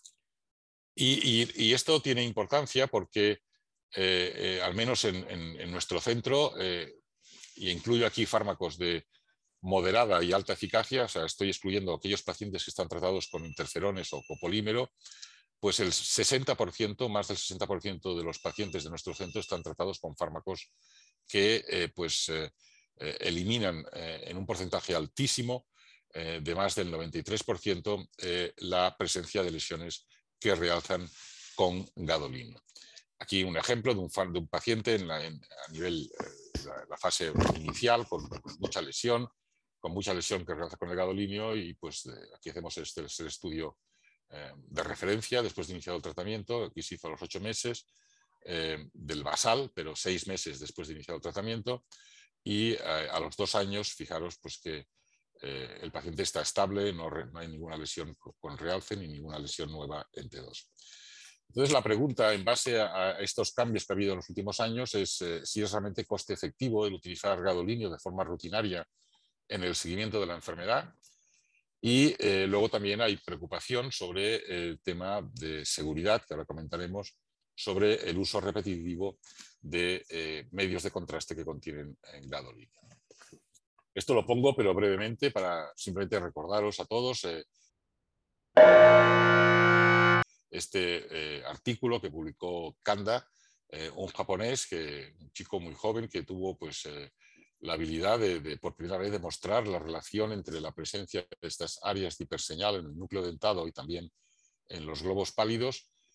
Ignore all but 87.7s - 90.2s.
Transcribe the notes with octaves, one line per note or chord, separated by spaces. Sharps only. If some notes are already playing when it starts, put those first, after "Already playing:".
A#2 F3 D#5 F#5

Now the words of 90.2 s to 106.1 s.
este artículo que publicó Kanda, un japonés, que, un chico muy joven que tuvo pues, la habilidad de, por primera vez, demostrar la relación entre la presencia de estas áreas de hiperseñal en el núcleo dentado y también en los globos pálidos